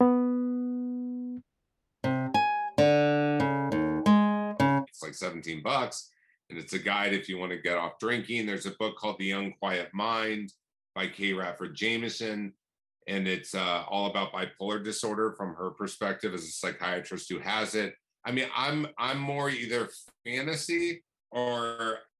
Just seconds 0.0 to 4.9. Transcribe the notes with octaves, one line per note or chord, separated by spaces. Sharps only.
B3
C3
G#5
D3
C#3
D#2
G#3
C#3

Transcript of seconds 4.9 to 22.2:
It's like 17 bucks. And it's a guide if you want to get off drinking. There's a book called The Unquiet Mind by Kay Radford Jamison. And it's uh, all about bipolar disorder from her perspective as a psychiatrist who has it. I mean, I'm I'm more either fantasy or